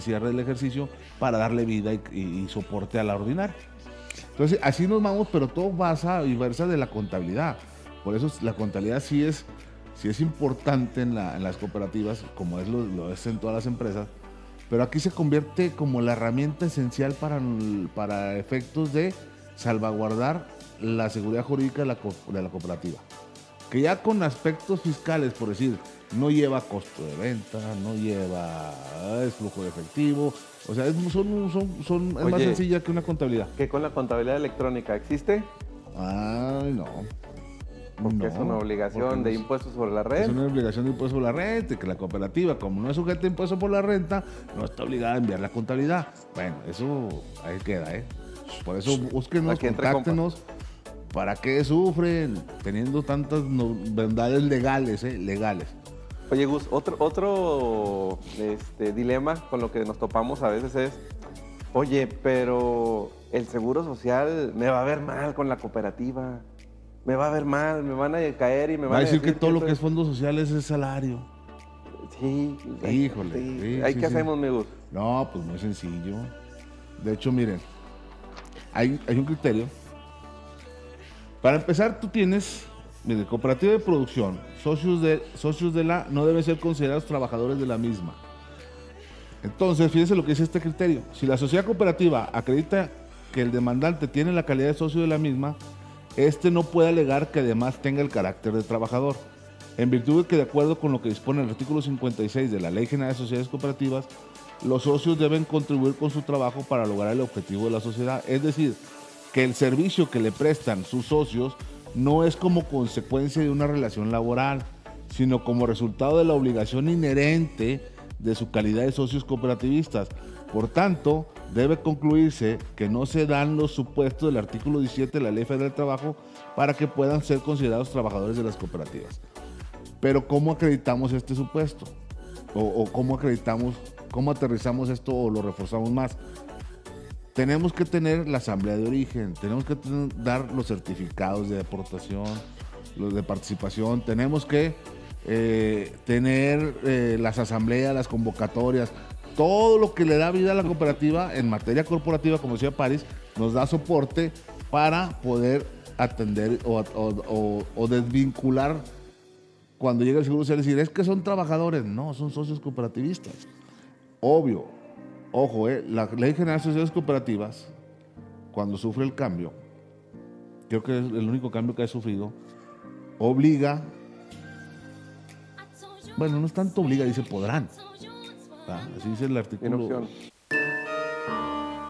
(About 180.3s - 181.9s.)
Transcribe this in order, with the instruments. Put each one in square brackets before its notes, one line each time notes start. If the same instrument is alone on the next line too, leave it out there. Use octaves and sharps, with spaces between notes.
[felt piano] D3 D#4 [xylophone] A6 E7
[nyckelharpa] A#4 D#5
[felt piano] D2 D6 [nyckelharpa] D4